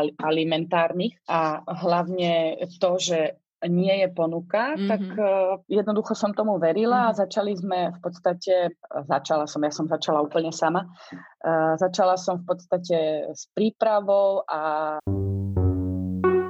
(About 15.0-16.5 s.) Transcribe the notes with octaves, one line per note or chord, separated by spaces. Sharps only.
G2
F#2
F#4